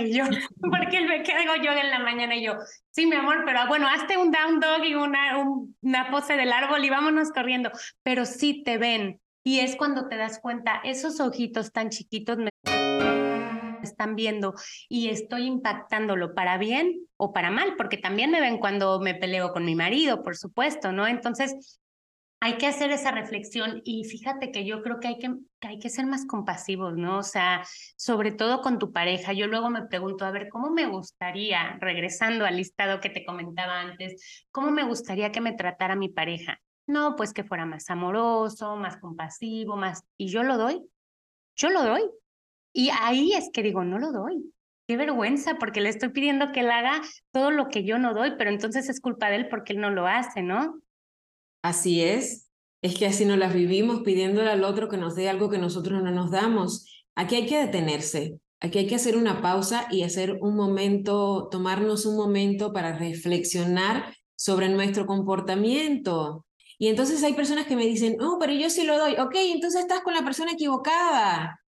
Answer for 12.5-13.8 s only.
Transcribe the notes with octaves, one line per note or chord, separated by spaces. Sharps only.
C#3 D#5 F#5
A#3 F5 G5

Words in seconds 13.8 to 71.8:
están viendo y estoy impactándolo para bien o para mal, porque también me ven cuando me peleo con mi marido, por supuesto, ¿no? Entonces, hay que hacer esa reflexión y fíjate que yo creo que hay que, hay que ser más compasivos, ¿no? O sea, sobre todo con tu pareja. Yo luego me pregunto, a ver, ¿cómo me gustaría, regresando al listado que te comentaba antes, cómo me gustaría que me tratara mi pareja? No, pues que fuera más amoroso, más compasivo, más... Y yo lo doy, yo lo doy. Y ahí es que digo, no lo doy. Qué vergüenza, porque le estoy pidiendo que él haga todo lo que yo no doy, pero entonces es culpa de él porque él no lo hace, ¿no? Así es. Es que así nos las vivimos pidiéndole al otro que nos dé algo que nosotros no nos damos. Aquí hay que detenerse. Aquí hay que hacer una pausa y hacer un momento, tomarnos un momento para reflexionar sobre nuestro comportamiento. Y entonces hay personas que me dicen, no, pero yo sí lo doy. Ok, entonces estás con la persona equivocada.